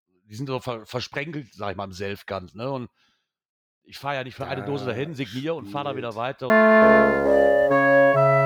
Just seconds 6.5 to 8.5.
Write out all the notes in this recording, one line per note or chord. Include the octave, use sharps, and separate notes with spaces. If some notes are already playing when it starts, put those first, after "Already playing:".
Already playing: A3 F4
C#2
C#3 D5
C#3 C#5
C#3 E5